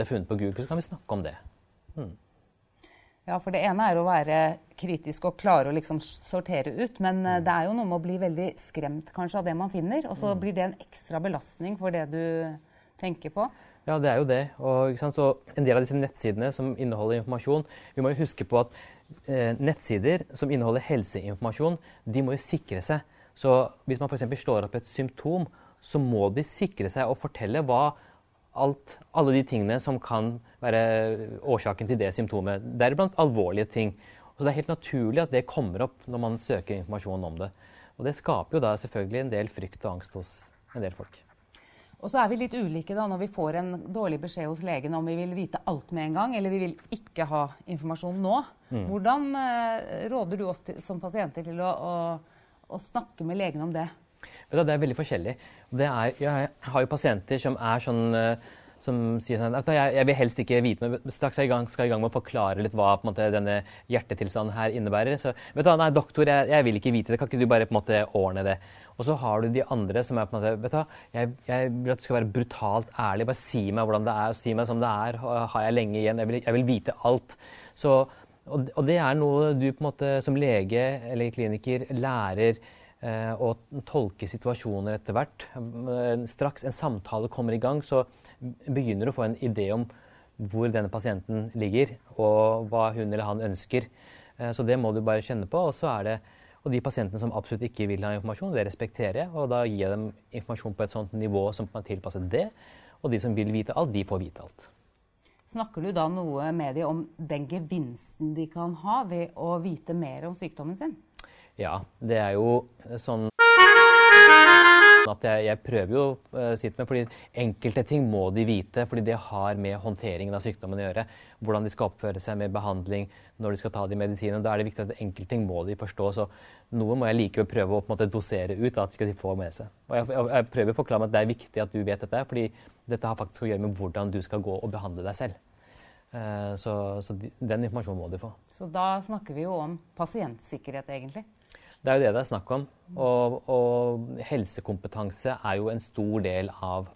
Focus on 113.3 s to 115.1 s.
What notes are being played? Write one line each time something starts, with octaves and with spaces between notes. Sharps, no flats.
A#4
F#4
G#4
A#4
A#4
G#4
D#4
F4
F4
G#4